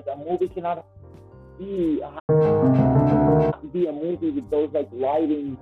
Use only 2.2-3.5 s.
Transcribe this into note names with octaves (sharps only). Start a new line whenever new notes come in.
D#3
G#2
C3
D2
D3
D2
D#3